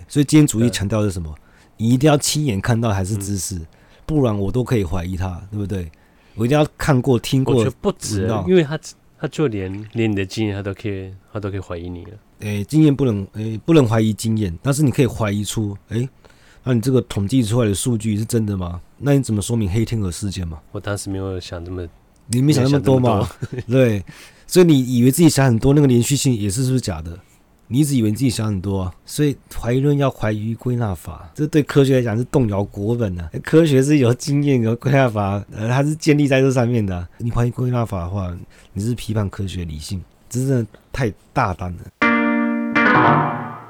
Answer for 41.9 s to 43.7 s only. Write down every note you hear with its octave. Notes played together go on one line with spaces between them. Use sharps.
A#3 D4
A#3 D4
G#3 B3
B2 D#3
A#2 D3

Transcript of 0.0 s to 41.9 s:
所以今天主义强调的是什么？你一定要亲眼看到还是知识，不然我都可以怀疑他，对不对？我一定要看过、听过，不止，因为他他就连连你的经验他都可以，他都可以怀疑你了。诶，经验不能诶，不能怀疑经验，但是你可以怀疑出，诶，那你这个统计出来的数据是真的吗？那你怎么说明黑天鹅事件嘛？我当时没有想这么，你没想那么多嘛？对，所以你以为自己想很多，那个连续性也是是不是假的？你一直以为你自己想很多，所以怀疑论要怀疑归纳法，这对科学来讲是动摇国本的、啊。科学是有经验有归纳法，呃，它是建立在这上面的、你怀疑归纳法的话，你是批判科学理性，这真的太大胆了。